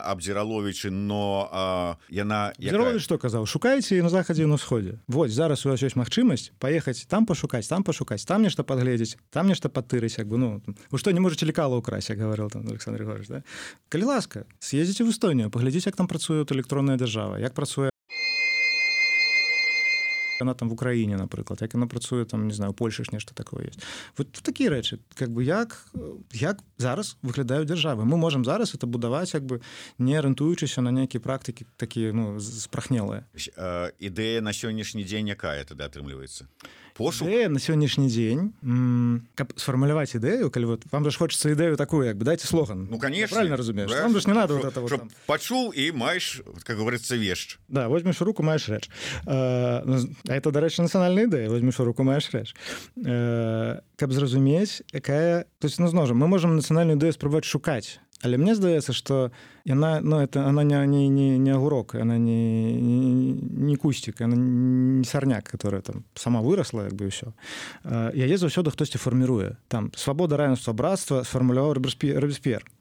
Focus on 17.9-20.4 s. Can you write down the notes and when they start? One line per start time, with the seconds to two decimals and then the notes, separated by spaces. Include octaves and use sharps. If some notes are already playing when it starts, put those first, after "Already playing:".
18.13 C7 D#7